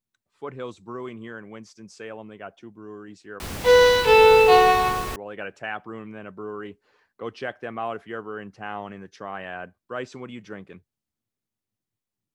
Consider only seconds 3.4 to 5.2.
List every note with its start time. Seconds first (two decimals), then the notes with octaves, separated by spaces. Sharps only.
3.65 B4
4.07 A4
4.48 F#4